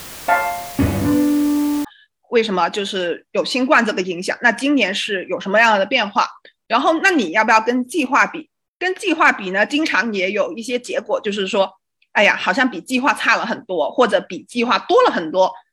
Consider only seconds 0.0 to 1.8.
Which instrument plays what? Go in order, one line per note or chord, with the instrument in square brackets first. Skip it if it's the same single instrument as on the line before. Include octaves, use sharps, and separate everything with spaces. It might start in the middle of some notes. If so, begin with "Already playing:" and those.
[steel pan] C#5 F5 A5
[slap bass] D1 G2 C#4
[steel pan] B3 [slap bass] D4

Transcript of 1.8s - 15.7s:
为什么就是有新冠这个影响？那今年是有什么样的变化？然后，那你要不要跟计划比？跟计划比呢，经常也有一些结果，就是说，哎呀，好像比计划差了很多，或者比计划多了很多。